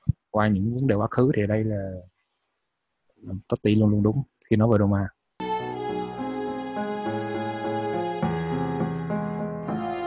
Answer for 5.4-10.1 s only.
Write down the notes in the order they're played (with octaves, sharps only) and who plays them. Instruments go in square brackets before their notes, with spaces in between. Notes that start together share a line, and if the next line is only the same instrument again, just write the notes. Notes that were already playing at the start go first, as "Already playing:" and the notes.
Already playing: [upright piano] B1 [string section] A4
[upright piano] B2
[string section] G#4
[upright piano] B1
[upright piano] C4 [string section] G#4
[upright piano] C4
G#3
A2
A2
A2
F3
E2
C3
E2
G#3
G#3
[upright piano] A1 [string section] F4